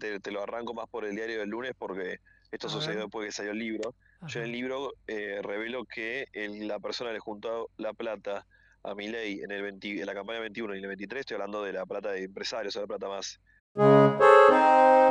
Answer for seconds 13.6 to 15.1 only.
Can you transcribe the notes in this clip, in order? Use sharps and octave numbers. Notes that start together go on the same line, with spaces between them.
C#3 G#3 G#4
G#4 A4 C5 C#5
C4 D#4 C5